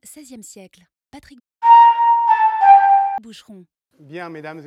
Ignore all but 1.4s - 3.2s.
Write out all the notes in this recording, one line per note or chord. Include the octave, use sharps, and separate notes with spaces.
A#5
A5
G5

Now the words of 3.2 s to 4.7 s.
Boucheron. Bien, mesdames